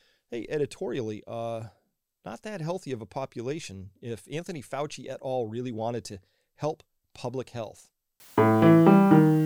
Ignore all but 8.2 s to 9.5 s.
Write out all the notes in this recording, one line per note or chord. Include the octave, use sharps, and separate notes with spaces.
A2
E3
G3
D#3